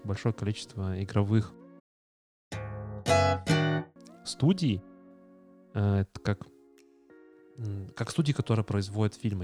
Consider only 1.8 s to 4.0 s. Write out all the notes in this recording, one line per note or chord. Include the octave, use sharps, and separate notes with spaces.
D2 G#2
F#2 C#3 B3 G4 E5 G#5
A2 D#3 D4 F#4